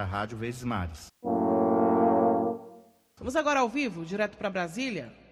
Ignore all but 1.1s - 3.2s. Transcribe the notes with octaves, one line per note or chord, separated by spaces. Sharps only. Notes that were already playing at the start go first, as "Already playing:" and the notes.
F#2 A2 A#3